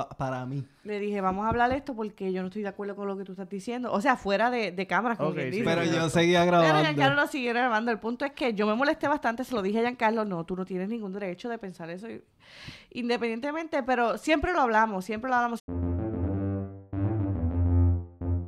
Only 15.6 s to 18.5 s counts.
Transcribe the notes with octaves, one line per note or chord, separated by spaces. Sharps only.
F2
F2
A2
F2
G2
G2
G2
A2
G2
E2
F2
F2
F2